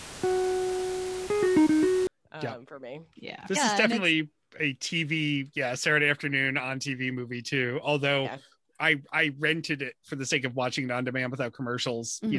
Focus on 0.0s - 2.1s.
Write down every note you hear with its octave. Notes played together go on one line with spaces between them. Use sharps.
F#4
G#4
F#4
D#4
D#4
F#4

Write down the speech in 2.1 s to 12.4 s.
um Yeah. for me yeah. This Yeah, is definitely a TV, yeah, Saturday afternoon on TV movie too. Although Yeah. I I rented it for the sake of watching it on demand without commercials, you